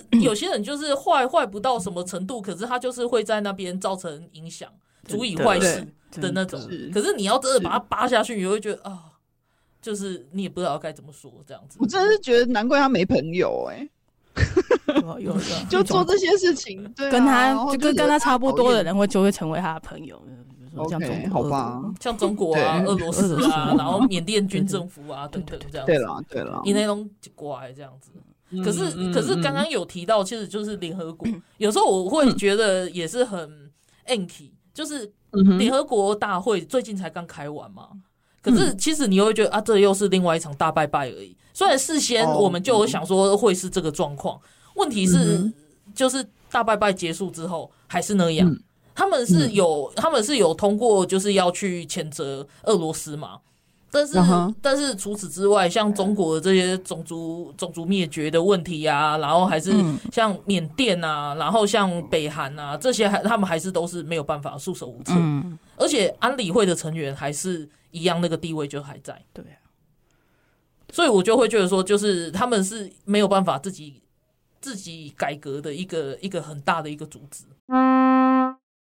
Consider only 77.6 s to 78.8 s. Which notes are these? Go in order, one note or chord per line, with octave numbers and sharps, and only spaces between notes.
C4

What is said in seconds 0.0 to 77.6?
有些人就是坏坏不到什么程度，可是他就是会在那边造成影响，足以坏事的那种。可是你要真的把他扒下去，你会觉得啊。就是你也不知道该怎么说这样子，我真的是觉得难怪他没朋友哎、欸，有的就做这些事情，对、啊，跟他就跟跟他差不多的人会就会成为他的朋友，比如说像中国，好吧，像中国啊、俄罗斯啊，然后缅甸军政府啊等等这样子，对了对了，以那种乖这样子。可是可是刚刚有提到，其实就是联合国，有时候我会觉得也是很 anky，就是 联合国大会最近才刚开完嘛。可是其实你又会觉得啊，这又是另外一场大拜拜而已。虽然事先我们就有想说会是这个状况，问题是就是大拜拜结束之后还是那样。他们是有他们是有通过就是要去谴责俄罗斯嘛。但是，uh huh. 但是除此之外，像中国的这些种族种族灭绝的问题啊，然后还是像缅甸啊，然后像北韩啊，这些还他们还是都是没有办法束手无策。嗯，而且安理会的成员还是一样，那个地位就还在。对啊，所以我就会觉得说，就是他们是没有办法自己自己改革的一个一个很大的一个组织。